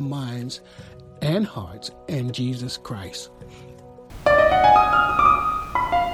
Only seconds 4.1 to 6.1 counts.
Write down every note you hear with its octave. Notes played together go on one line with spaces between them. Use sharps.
D5
D#5
F#5
G#5
D#6
F6
D#6
D6
D#6
B5
F5